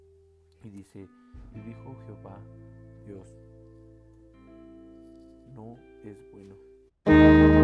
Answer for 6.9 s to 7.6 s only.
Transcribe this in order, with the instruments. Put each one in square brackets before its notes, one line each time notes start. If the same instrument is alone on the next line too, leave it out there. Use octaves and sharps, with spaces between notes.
[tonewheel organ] D#2 D#3 G#3 [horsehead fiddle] D#4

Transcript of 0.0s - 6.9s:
y dice, y dijo Jehová, Dios, no es bueno